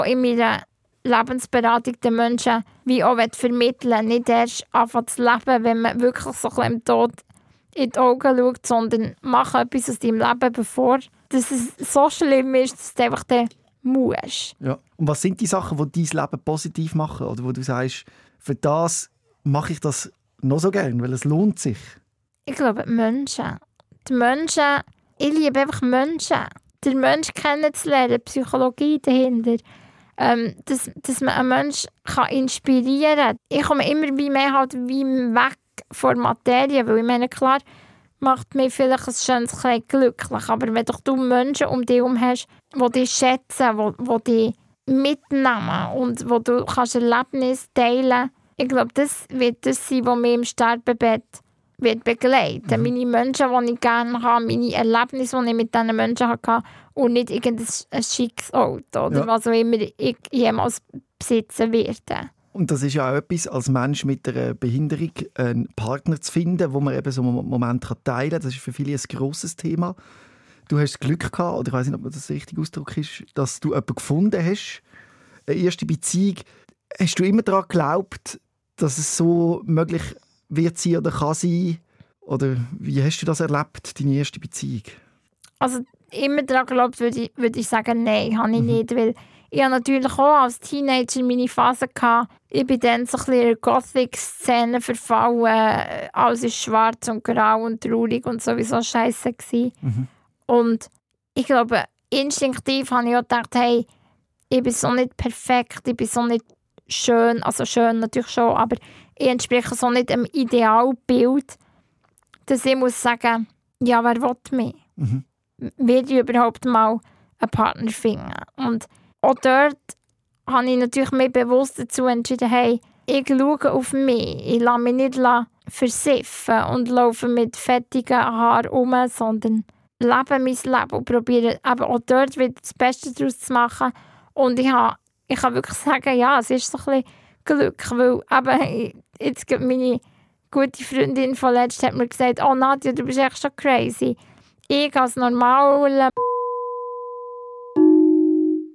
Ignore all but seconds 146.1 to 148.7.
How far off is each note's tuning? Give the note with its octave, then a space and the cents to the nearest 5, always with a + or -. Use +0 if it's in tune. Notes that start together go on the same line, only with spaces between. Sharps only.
B4 -35 B5 +35
D#4 +0 F#4 -40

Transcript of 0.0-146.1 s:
in meiner Lebensberatung den Menschen wie auch vermitteln Nicht erst anfangen zu leben, wenn man wirklich so ein bisschen dem Tod in die Augen schaut, sondern mach etwas aus deinem Leben, bevor dass es so schlimm ist, dass du einfach dann musst. Ja. Und was sind die Sachen, die dein Leben positiv machen? Oder wo du sagst, für das mache ich das noch so gern, weil es lohnt sich. Ich glaube, die Menschen. Die Menschen, ich liebe einfach Menschen. Den Menschen kennenzulernen, die Psychologie dahinter. Ähm, dass, dass man einen Menschen kann inspirieren kann. Ich komme immer wie mehr halt wie weg von der Materie, weil ich meine, klar, macht mich vielleicht ein schönes Kleid glücklich, aber wenn doch du Menschen um dich herum hast, die dich schätzen, die, die dich mitnehmen und wo du kannst Erlebnisse teilen ich glaube, das wird das sein, was mich im Sterbebett wird begleiten. Meine Menschen, die ich gerne habe, meine Erlebnisse, die ich mit diesen Menschen hatte und nicht irgendein ein schickes Auto oder Ja. was auch immer ich jemals besitzen werde. Und das ist ja auch etwas, als Mensch mit einer Behinderung einen Partner zu finden, wo man eben so einen Moment teilen kann. Das ist für viele ein grosses Thema. Du hast das Glück gehabt, oder ich weiß nicht, ob das der richtige Ausdruck ist, dass du jemanden gefunden hast. Eine erste Beziehung. Hast du immer daran geglaubt, dass es so möglich wird sein oder kann sein? Oder wie hast du das erlebt, deine erste Beziehung? Also immer daran geglaubt, würde ich, würde ich sagen, nein, habe ich nicht, weil ich habe natürlich auch als Teenager meine Phase gehabt. Ich bin dann so ein bisschen in der Gothic-Szene verfallen. Alles ist schwarz und grau und traurig und sowieso scheiße gewesen. Und ich glaube, instinktiv habe ich auch gedacht, hey, ich bin so nicht perfekt, ich bin so nicht schön, also schön natürlich schon, aber ich entspreche so nicht dem Idealbild, dass ich muss sagen, ja, wer will mich? Werde ich überhaupt mal einen Partner finden? Und auch dort habe ich natürlich mich bewusst dazu entschieden, hey, ich schaue auf mich, ich lasse mich nicht versiffen und laufe mit fettigen Haaren um, sondern lebe mein Leben und probiere eben auch dort wieder das Beste daraus zu machen. Und ich, habe, ich kann wirklich sagen, ja, es ist so ein bisschen Glück, weil eben, jetzt meine gute Freundin von letzt hat mir gesagt, oh Nadja, du bist echt schon crazy. Ich als normaler